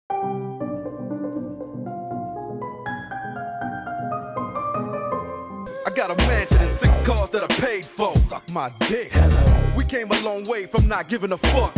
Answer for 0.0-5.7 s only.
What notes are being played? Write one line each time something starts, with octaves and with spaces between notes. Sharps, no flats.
G4 G5
C3 G3
B1 D4 D5
C5
B2 G3
D4 D5
C5
B1 D4 D5
C5
B2 G3
F4 F5
B1 F4 F5
G#4 G#5
B2 G#3
B4 B5
B1 G#5 G#6
G5 G6
B2 G#3
F5 F6
B1 G5 G6
F5 F6
B2 G#3
D#5 D#6
B1 C5 C6
D5 D6
B2 G#3 D#5 D#6
D5 D6
F2 C5 C6
G3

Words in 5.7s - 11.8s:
I got a mansion and six cars that I paid for. Suck my dick. Hello. We came a long way from not giving a fuck.